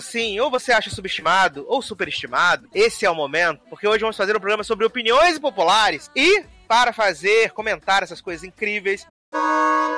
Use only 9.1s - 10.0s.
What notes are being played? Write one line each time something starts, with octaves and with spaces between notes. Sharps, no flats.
D#4 B4 C#5